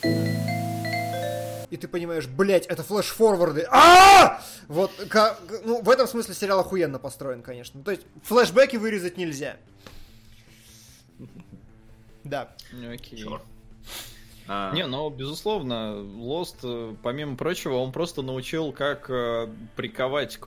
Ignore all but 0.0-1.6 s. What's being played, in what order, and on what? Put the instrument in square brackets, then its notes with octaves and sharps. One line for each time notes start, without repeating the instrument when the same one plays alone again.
[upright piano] A2 E3 B3 E4 [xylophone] E5
[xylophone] E5
F5
E5
F5
C5
D5